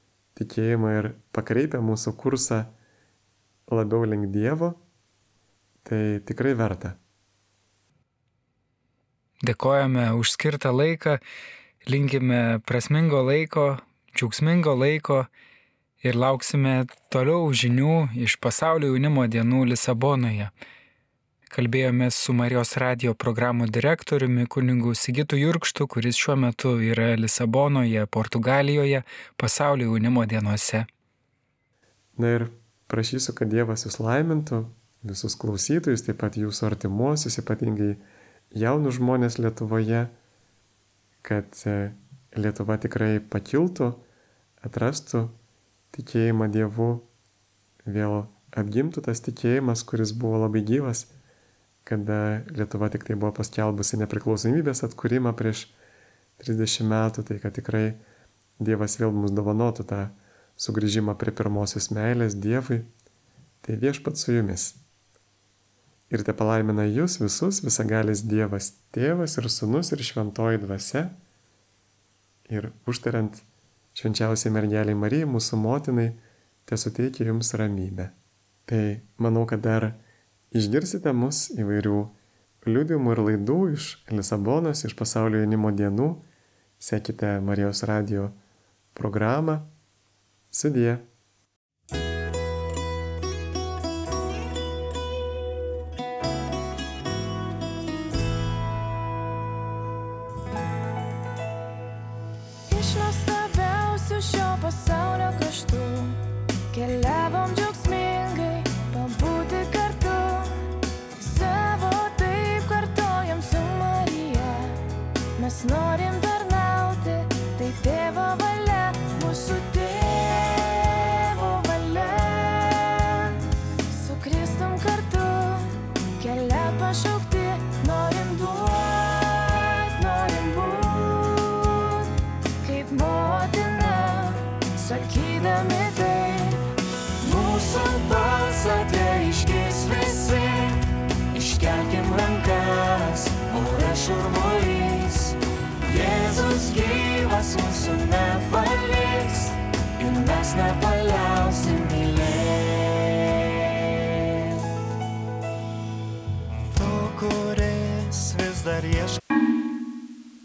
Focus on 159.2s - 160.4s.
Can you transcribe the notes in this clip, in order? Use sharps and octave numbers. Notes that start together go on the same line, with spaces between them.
A#3 B3 D4 D#4